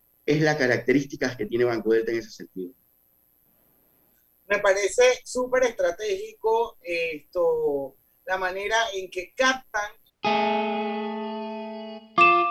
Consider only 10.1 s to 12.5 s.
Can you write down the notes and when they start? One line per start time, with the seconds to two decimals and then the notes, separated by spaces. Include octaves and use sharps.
10.25 A3 G#4
12.18 F4 D6 E7